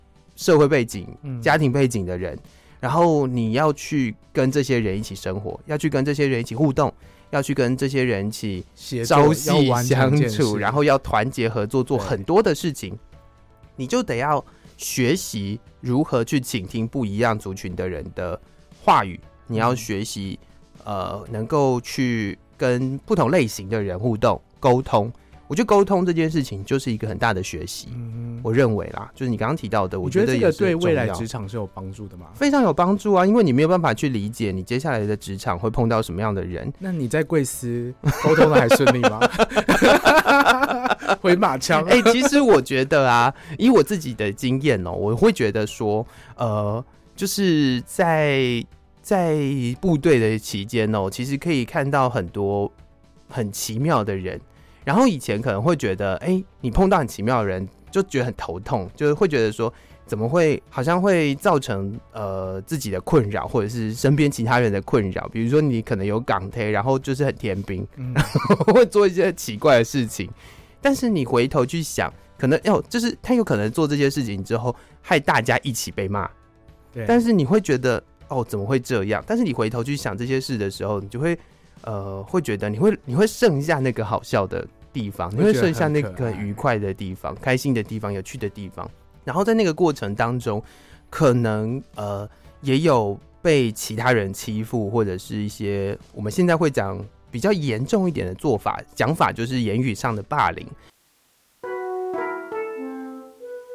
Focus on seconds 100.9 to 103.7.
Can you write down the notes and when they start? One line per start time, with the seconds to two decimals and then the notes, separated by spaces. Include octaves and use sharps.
101.64 F#4 B4
102.14 E4 A#4
102.52 A4
102.76 C4
103.40 B4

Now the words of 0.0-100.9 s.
社会背景、家庭背景的人。然后你要去跟这些人一起生活，要去跟这些人一起互动，要去跟这些人一起朝夕相处，然后要团结合作，做很多的事情，你就得要学习如何去倾听不一样族群的人的话语，你要学习呃，能够去跟不同类型的人互动沟通。我觉得沟通这件事情就是一个很大的学习，嗯，我认为啦，就是你刚刚提到的，我觉得这个对未来职场是有帮助的嘛？非常有帮助啊，因为你没有办法去理解你接下来的职场会碰到什么样的人。那你在贵司沟通的还顺利吗？回马枪？哎、欸，其实我觉得啊，以我自己的经验哦、喔，我会觉得说，呃，就是在在部队的期间哦，其实可以看到很多很奇妙的人。然后以前可能会觉得，哎、欸，你碰到很奇妙的人，就觉得很头痛，就是会觉得说，怎么会好像会造成呃自己的困扰，或者是身边其他人的困扰。比如说你可能有港铁，然后就是很天兵，嗯、然后会做一些奇怪的事情。但是你回头去想，可能要就是他有可能做这些事情之后，害大家一起被骂。对。但是你会觉得，哦，怎么会这样？但是你回头去想这些事的时候，你就会。呃，会觉得你会你会剩下那个好笑的地方，你会剩下那个愉快的地方、开心的地方、有趣的地方。然后在那个过程当中，可能呃也有被其他人欺负，或者是一些我们现在会讲比较严重一点的做法，讲法就是言语上的霸凌。